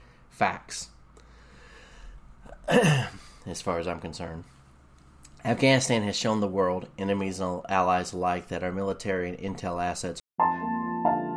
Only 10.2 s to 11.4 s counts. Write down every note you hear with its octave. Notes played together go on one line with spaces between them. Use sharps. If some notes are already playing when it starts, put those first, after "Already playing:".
F2 A5 C6
A#3
F3
D3 F5 A5